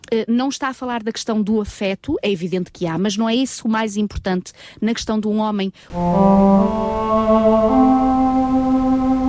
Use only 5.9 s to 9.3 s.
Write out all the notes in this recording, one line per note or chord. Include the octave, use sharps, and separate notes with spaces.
F3
G3
G3
A3
C4